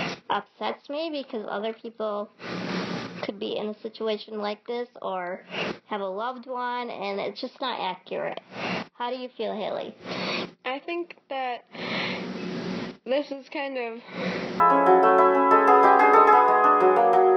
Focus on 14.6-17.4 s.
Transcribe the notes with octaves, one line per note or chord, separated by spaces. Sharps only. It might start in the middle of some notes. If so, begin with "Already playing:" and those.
Already playing: F3 G#3 E4 A4
C#4
F#3
A3
E4
C#4
G#3 A4
B3 G#4
G#3 G4
D4 G#4
G#3 A4
G#4
B3
G#3
D4
F#3
A#3
F#3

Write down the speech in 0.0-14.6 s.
upsets me because other people could be in a situation like this or have a loved one, and it's just not accurate. How do you feel, Haley? I think that this is kind of